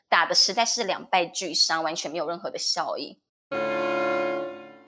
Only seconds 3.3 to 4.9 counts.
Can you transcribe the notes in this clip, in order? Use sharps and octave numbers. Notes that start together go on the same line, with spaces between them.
A2 D3 C#4 F4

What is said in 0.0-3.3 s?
打的实在是两败俱伤，完全没有任何的效益。